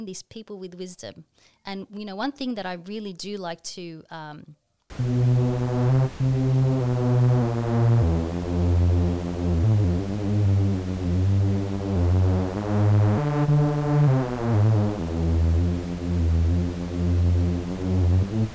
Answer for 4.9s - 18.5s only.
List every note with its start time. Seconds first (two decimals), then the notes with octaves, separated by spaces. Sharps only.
4.99 B2
5.89 C3
6.20 C3
6.81 B2
7.42 A#2
8.02 E2
8.31 F2
9.54 E2
9.64 A2
9.74 G#2
9.84 F2
9.99 G2
10.13 G#2
10.23 G2
10.28 G#2
10.44 G2
10.74 F#2
11.04 F2
11.15 F#2
11.25 G2
11.96 F2
12.11 F#2
12.56 G#2
13.18 D3
13.48 D3
14.07 C3
14.23 B2
14.38 A#2
14.54 G#2
14.65 A2
14.75 G#2
14.99 E2
15.59 F2
16.19 E2
16.50 F2
17.71 F#2
18.02 F2
18.13 F#2
18.23 G2
18.32 A2